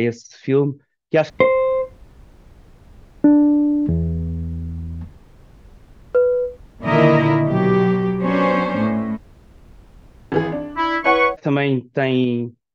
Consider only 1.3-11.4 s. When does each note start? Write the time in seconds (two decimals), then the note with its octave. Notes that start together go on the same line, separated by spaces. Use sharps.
1.40 C5
3.24 D4
3.89 E2
6.15 B4
6.84 A#2 D3 D#3 E4 A#4 D#5
7.44 B2 F#3 G4
8.22 F#3 B3 C#4 D4 C5
8.78 A2
10.32 G#1 E3 G#4
10.52 D4
10.76 E4
11.04 E4 B4 C#5 F#5 C#6